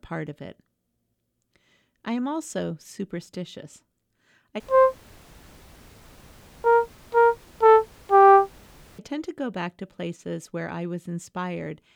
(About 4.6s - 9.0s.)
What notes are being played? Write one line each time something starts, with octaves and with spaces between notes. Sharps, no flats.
C5
A#4
A#4
A4
G4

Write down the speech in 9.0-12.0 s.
tend to go back to places where I was inspired